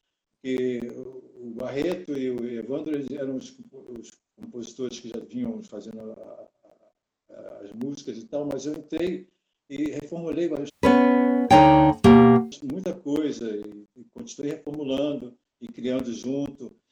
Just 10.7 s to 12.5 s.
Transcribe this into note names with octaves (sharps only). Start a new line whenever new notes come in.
B3 C#4 B4
D2 D3 D#4 C#5 G5
B2 A#3 G4